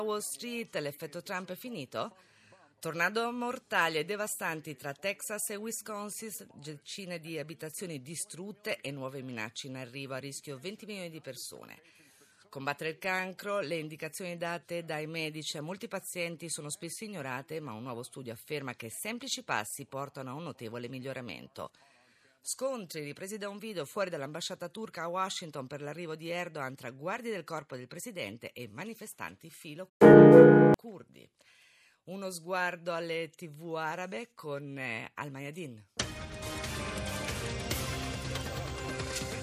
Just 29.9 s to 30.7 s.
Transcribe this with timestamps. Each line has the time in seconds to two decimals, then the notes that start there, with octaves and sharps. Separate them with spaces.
30.01 D3 F3 G#3 A#4
30.32 B4